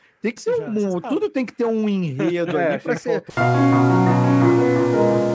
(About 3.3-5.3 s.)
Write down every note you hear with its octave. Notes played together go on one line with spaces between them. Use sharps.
B2 F5
C#4
B2
F#3
B2
C#4
A#2
B3
A#2
G#3 A#4
A#2